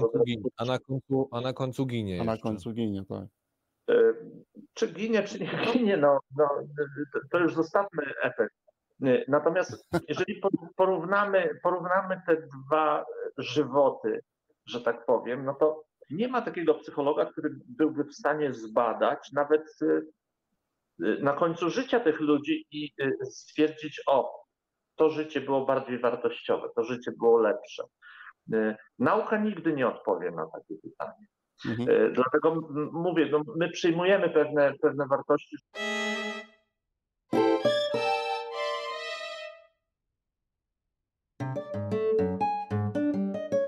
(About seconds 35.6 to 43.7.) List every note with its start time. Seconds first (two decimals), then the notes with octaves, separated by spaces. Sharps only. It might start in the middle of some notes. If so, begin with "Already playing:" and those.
35.77 A3 G#4 D#5 E5
37.33 E4 G4 A4 C5 G5
37.65 D5 G#6 A6
37.94 A#4 G5 A5 E6
38.54 D5 E5 C6
38.92 D#5 E5
41.40 C3
41.56 D5
41.74 G#2
41.91 A3
42.19 F#2
42.41 G#5
42.70 G#2
42.95 D4
43.14 G3
43.34 D#5
43.52 C#5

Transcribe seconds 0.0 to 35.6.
końcu, ginie, a, na końcu, a na końcu ginie. A na końcu ginie, tak. Czy ginie, czy nie ginie, no, no to już zostawmy efekt. Natomiast jeżeli porównamy, porównamy te dwa żywoty, że tak powiem, no to nie ma takiego psychologa, który byłby w stanie zbadać nawet na końcu życia tych ludzi i stwierdzić, o, to życie było bardziej wartościowe, to życie było lepsze. Nauka nigdy nie odpowie na takie pytanie. Mhm. Dlatego mówię, no my przyjmujemy pewne, pewne wartości,